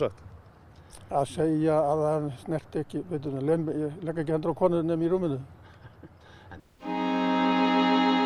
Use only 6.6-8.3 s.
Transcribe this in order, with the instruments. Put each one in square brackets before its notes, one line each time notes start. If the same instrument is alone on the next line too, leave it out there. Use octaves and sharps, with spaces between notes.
[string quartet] F#3 C4 D#4 G#4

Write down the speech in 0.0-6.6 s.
sagt? Að segja að hann snert ekki, veitum við, ég legg ekki hendur á konurnum í rúminu. En